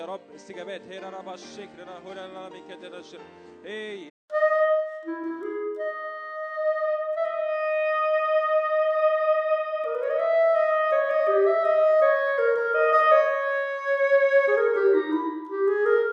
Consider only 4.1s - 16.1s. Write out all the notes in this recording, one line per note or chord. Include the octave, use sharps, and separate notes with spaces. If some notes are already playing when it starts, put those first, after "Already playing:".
D#5
E4
E4
G#4
D#5
E5
D#5
A#4
B4
C#5
D#5
E5
D#5
C#5
D#5
G4
E5
D#5
C#5
A#4
A#4
D#5
D#5
C#5
G#4
A#4
G4
D#4
E4
G4
G#4
A#4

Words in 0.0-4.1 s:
رب. استجابات. هي رب. الشكر إيه